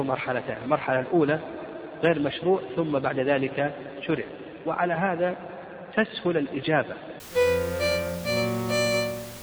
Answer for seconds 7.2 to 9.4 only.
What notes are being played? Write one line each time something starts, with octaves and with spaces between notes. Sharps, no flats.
F2 F3 B4
D5
A#2 F#3 D5
D5